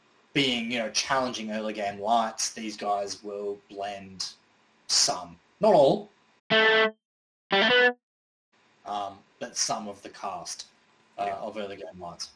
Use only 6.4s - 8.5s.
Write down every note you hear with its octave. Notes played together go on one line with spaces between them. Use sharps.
A3
G3
A3
B3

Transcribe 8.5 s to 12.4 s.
um, but some of the cast uh, Yeah. of early game lights.